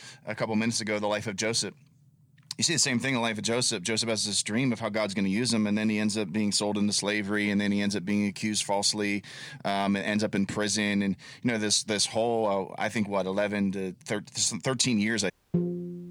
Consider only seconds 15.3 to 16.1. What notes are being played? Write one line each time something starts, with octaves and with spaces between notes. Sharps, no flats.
F3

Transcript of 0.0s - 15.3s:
a couple minutes ago the life of Joseph you see the same thing in the life of Joseph. Joseph has this dream of how God's going to use him, and then he ends up being sold into slavery, and then he ends up being accused falsely, um, and ends up in prison. And you know this this whole uh, I think what eleven to 13 years I